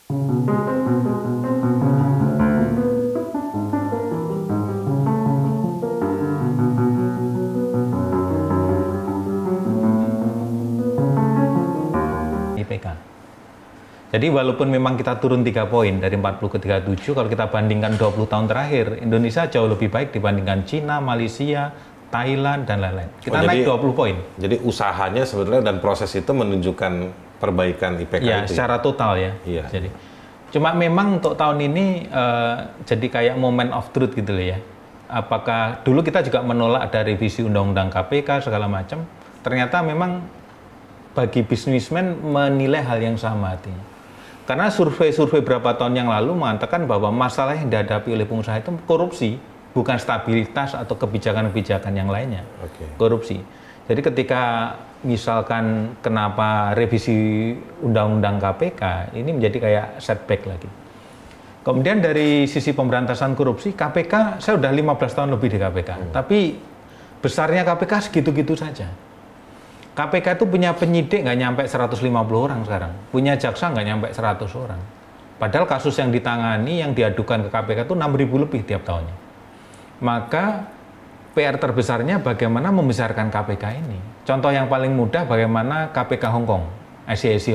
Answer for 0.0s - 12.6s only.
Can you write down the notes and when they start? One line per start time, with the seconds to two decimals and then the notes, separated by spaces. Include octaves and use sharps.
0.10 C#3
0.28 B2
0.48 G#3
0.67 C4
0.86 B2
1.06 G#3
1.25 B2
1.44 C4
1.63 B2
1.82 C#3
2.01 C#3
2.20 D2
2.39 D2
2.58 A#2
2.77 B3
2.96 B3
3.15 E4
3.34 D4
3.54 G#2
3.73 D4
3.92 A#3
4.11 E3
4.30 G3
4.49 G#2
4.68 G3
4.87 C#3
5.06 A3
5.26 C#3
5.44 A3
5.64 F3
5.82 A#3
6.01 G2
6.20 D3
6.40 B2
6.59 B2
6.78 B2
6.97 F#3
7.17 B2
7.35 F#3
7.55 B3
7.74 B2
7.92 F#2
8.12 F#2
8.30 D#3
8.50 F#2
8.69 G2
8.88 G3
9.07 G2
9.26 G3
9.45 F#3
9.65 A2
9.83 A2
10.03 A2
10.22 A#2
10.41 A#2
10.60 A#2
10.78 B3
10.98 C#3
11.17 A3
11.36 C#4
11.55 F3
11.74 D#3
11.94 D#2
12.12 D#2
12.32 G3